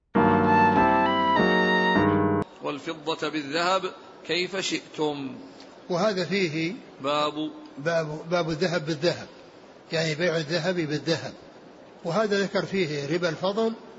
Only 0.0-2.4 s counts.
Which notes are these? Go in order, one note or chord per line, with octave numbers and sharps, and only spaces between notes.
G2 D#3 F#3 A#3 A5
A5
G3 C4 E4 G4 A5
B5
F#3 A#3 D#4 G#4 A#5
G2 D#3 G#3